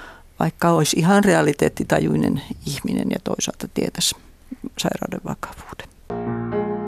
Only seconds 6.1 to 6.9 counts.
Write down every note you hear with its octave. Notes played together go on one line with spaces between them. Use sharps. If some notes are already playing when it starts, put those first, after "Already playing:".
Already playing: A#1 A#3
A#2
A#1 G#3